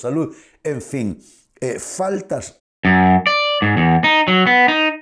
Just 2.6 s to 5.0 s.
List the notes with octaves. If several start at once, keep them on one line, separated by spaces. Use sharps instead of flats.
F#2
D5
G#2
E2
D#4
F#3
B3
D#4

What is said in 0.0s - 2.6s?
salud. En fin, faltas